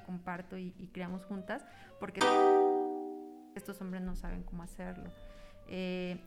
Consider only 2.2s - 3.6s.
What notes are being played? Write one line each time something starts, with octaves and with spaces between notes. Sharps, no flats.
B3 D#4 G4